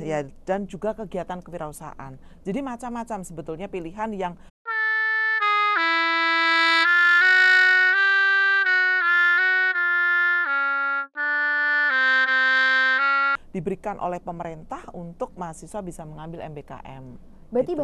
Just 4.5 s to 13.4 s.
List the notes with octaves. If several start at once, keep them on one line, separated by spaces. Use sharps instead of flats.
A4
G#4
E4
F4
F#4
G4
F#4
F4
F#4
F4
C#4
D4
C4
C4
C#4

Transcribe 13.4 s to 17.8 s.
diberikan oleh pemerintah untuk mahasiswa bisa mengambil MBKM. Berarti gitu.